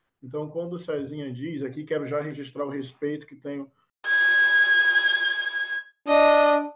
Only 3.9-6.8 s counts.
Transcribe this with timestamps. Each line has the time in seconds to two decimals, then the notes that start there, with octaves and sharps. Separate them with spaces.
4.07 G#6
6.08 D4 D#5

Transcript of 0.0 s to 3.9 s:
Então, quando o Cezinha diz, aqui quero já registrar o respeito que tenho